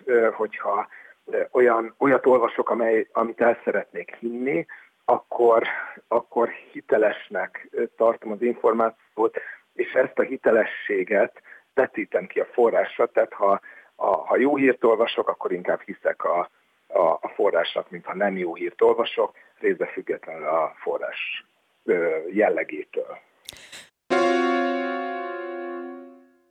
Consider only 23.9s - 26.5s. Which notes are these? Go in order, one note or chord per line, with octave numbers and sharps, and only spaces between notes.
C4 F4 F#4 C#5 F5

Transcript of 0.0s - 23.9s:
hogyha olyan, olyat olvasok, amely, amit el szeretnék hinni, akkor, akkor hitelesnek tartom az információt, és ezt a hitelességet vetítem ki a forrásra, tehát ha, a, ha jó hírt olvasok, akkor inkább hiszek a, a, a forrásnak, mint ha nem jó hírt olvasok, részbe függetlenül a forrás jellegétől.